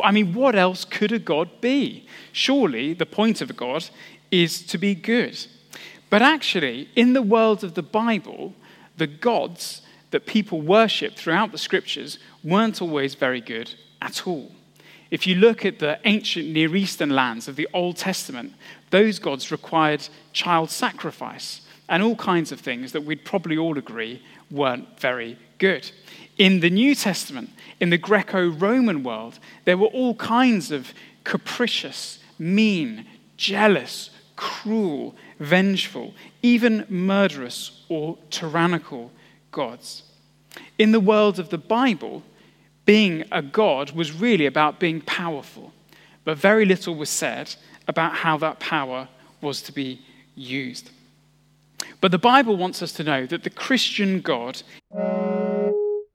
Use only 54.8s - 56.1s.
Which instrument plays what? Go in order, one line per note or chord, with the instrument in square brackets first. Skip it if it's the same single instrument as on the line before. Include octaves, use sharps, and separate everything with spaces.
[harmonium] F#3 G#3
[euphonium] G#4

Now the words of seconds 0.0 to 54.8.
I mean, what else could a God be? Surely the point of a God is to be good. But actually, in the world of the Bible, the gods that people worship throughout the scriptures weren't always very good at all. If you look at the ancient Near Eastern lands of the Old Testament, those gods required child sacrifice and all kinds of things that we'd probably all agree weren't very good. In the New Testament, in the Greco Roman world, there were all kinds of capricious, mean, jealous, cruel, vengeful, even murderous or tyrannical gods. In the world of the Bible, being a god was really about being powerful, but very little was said about how that power was to be used. But the Bible wants us to know that the Christian God